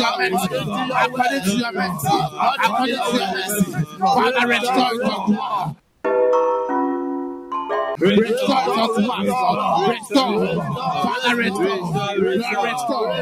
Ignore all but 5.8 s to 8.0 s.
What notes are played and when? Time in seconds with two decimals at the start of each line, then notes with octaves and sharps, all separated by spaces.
6.04 E4 G4 B4 D#5 A5
6.33 A#5 C#6 E6
6.69 C#4 F4
7.52 A5 C6
7.69 G#4 D5 E5 G5 C6